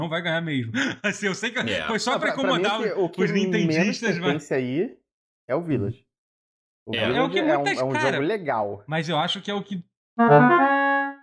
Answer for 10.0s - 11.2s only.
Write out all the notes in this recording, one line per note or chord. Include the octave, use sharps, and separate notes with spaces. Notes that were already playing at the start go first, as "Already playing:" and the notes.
A#3
D3
B3
F4
C#4